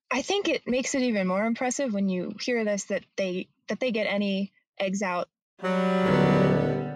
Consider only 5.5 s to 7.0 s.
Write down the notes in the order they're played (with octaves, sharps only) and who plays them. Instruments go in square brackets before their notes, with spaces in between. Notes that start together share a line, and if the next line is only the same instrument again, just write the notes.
[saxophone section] F#3 [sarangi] G3
[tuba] D#1 [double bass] D3 B3